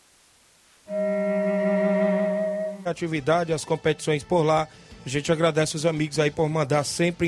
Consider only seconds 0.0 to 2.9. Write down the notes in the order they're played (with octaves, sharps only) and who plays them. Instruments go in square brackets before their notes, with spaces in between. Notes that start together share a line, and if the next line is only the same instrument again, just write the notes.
[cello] F#3 G3 [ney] D#5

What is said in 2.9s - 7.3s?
atividade, as competições por lá. A gente agradece os amigos aí por mandar sempre